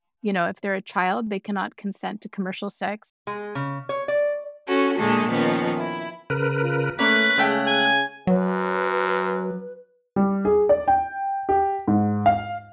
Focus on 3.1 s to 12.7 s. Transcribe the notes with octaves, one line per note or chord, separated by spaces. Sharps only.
G#3
C#3
C#5
D5
C#4 F#4 A4
A#2 D3 G#3 A3 A4
D#3 F3 B3 C#4
E4
C#3 A#4 B4
F4
A3 A#3 C#4 B4 C#5 F#6
C#3 G#3 A3 G5
G#5
F#2 F#3 B4
G3
G#4
D5
G5
G4
G#2
F5